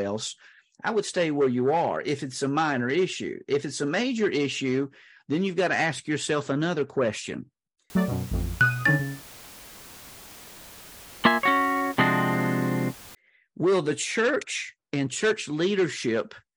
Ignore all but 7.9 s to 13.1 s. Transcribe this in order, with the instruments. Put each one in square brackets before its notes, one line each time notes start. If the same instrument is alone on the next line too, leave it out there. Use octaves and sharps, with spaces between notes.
[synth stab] F#3 A3 D5
F#2 B2
A1 F2
[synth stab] B2 D#6 D#7 [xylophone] F#6
[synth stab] D3 D#3 C#4 [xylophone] A6
[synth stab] C#3
[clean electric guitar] A#3 F4 E5 G#5
C#4 F#4 C#5
C3 F3 G#3 C4 D4 F#4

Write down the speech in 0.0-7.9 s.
else, I would stay where you are if it's a minor issue. If it's a major issue, then you've got to ask yourself another question.